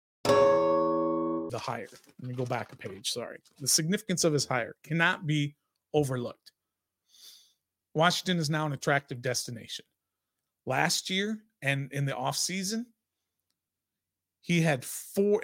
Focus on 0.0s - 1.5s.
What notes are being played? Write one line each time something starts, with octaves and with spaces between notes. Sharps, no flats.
E2 C#5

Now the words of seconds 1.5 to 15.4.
the hire? Let me go back a page. Sorry. The significance of his hire cannot be overlooked. Washington is now an attractive destination last year and in the offseason, he had four,